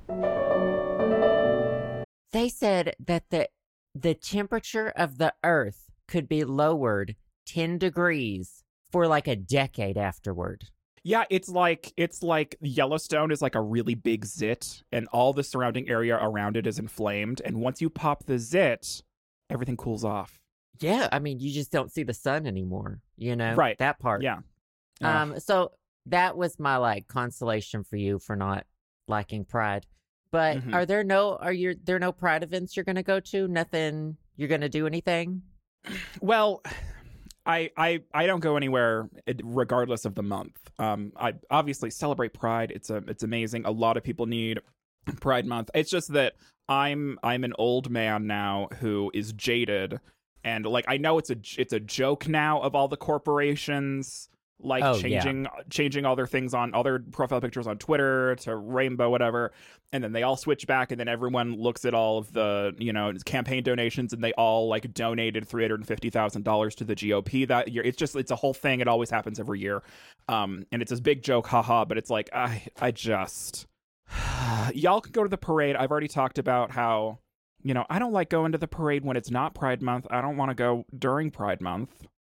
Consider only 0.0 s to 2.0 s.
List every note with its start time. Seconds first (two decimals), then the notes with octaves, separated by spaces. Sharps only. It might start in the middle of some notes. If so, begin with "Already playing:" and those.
0.09 F#3 E5
0.23 D5
0.37 C#5
0.51 F#3 D5
0.99 A3 D5
1.11 E5
1.22 D5
1.44 B2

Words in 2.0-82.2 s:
they said that the the temperature of the Earth could be lowered ten degrees for like a decade afterward. Yeah, it's like it's like Yellowstone is like a really big zit, and all the surrounding area around it is inflamed. And once you pop the zit, everything cools off. Yeah, I mean, you just don't see the sun anymore. You know, Right. That part. Yeah. Um. So that was my like consolation for you for not liking Pride. But Mhm. are there no are you there no Pride events you're gonna go to? Nothing. You're gonna do anything? Well, I I I don't go anywhere eh, regardless of the month. Um, I obviously celebrate Pride. It's a it's amazing. A lot of people need Pride Month. It's just that I'm I'm an old man now who is jaded, and like I know it's a it's a joke now of all the corporations like Oh, yeah. changing changing all their things on all their profile pictures on Twitter to rainbow whatever. And then they all switch back and then everyone looks at all of the you know campaign donations and they all like donated $350,000 to the GOP that year. It's just it's a whole thing. It always happens every year. Um and it's this big joke haha but it's like I I just y'all can go to the parade. I've already talked about how you know I don't like going to the parade when it's not Pride month. I don't want to go during Pride month